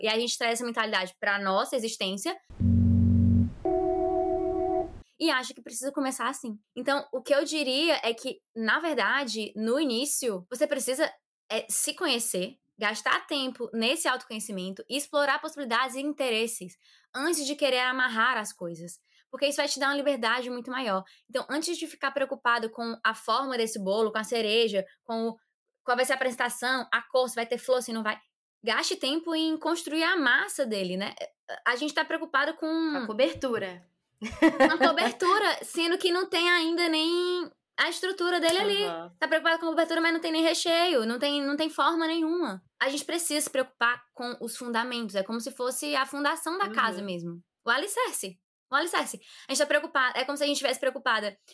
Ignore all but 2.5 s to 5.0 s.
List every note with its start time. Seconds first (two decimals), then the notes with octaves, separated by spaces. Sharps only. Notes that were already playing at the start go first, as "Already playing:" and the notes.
2.60 F#2 A#2
3.65 E4 F#4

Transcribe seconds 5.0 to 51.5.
e acha que precisa começar assim. Então, o que eu diria é que, na verdade, no início, você precisa é, se conhecer, gastar tempo nesse autoconhecimento e explorar possibilidades e interesses antes de querer amarrar as coisas. Porque isso vai te dar uma liberdade muito maior. Então, antes de ficar preocupado com a forma desse bolo, com a cereja, com o, qual vai ser a apresentação, a cor, se vai ter flor, se não vai. Gaste tempo em construir a massa dele, né? A gente tá preocupado com. A cobertura. Uma cobertura, sendo que não tem ainda nem a estrutura dele ali. Tá preocupado com a cobertura, mas não tem nem recheio, não tem, não tem forma nenhuma. A gente precisa se preocupar com os fundamentos. É como se fosse a fundação da uhum. casa mesmo. O alicerce. O alicerce. A gente tá preocupado. É como se a gente estivesse preocupada